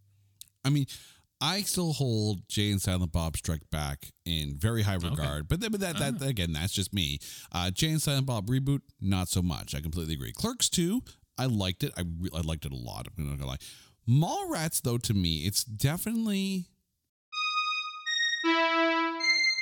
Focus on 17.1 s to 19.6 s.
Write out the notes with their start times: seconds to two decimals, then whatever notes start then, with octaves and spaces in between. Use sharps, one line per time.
17.32 D#6
18.06 A#6
18.43 E4
19.20 C7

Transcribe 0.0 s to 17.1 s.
I mean, I still hold Jay and Silent Bob Strike Back in very high regard, okay. but, but that, that, uh again, that's just me. Uh, Jay and Silent Bob reboot, not so much. I completely agree. Clerks 2, I liked it. I, re- I liked it a lot. I'm not gonna lie. Mallrats, though, to me, it's definitely